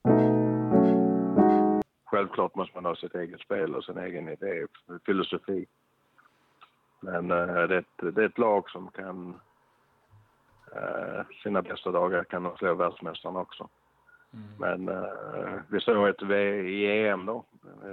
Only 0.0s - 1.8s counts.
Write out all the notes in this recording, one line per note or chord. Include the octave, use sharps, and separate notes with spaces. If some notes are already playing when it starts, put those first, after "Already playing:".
B2 A3 D#4
F#3 A3 C#4
G#3 D#4 F#4